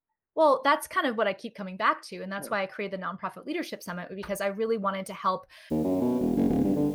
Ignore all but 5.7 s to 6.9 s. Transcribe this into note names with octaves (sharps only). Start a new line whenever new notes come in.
D#2
F#2
B2
E1
F#1
D1
G2
D3